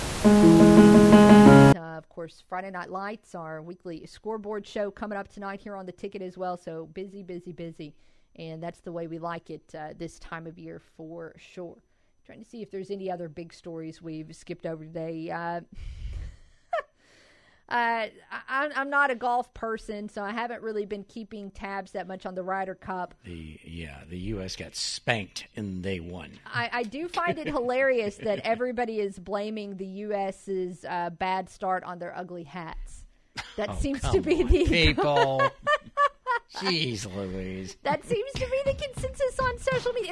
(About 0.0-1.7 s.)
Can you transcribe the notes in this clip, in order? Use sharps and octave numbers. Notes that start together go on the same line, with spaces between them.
G#3
E3
G#3
G#3
G#3
G#3
G#3
C#3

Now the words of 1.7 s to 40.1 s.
Uh, of course, Friday Night Lights, our weekly scoreboard show coming up tonight here on the ticket as well. So busy, busy, busy, and that's the way we like it uh, this time of year for sure. Trying to see if there's any other big stories we've skipped over today. Uh, Uh, I, I'm not a golf person, so I haven't really been keeping tabs that much on the Ryder Cup. The yeah, the U.S. got spanked and they won. I, I do find it hilarious that everybody is blaming the U.S.'s uh, bad start on their ugly hats. That Oh, seems to be on, the people. Jeez, Louise. that seems to be the consensus on social media.